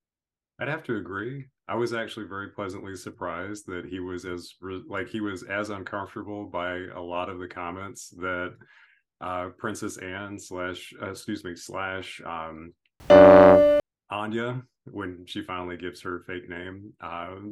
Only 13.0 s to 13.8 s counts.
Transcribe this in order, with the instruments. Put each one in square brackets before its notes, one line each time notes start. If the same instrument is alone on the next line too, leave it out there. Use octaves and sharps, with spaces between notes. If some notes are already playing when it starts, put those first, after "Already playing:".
[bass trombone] F#2 [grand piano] D4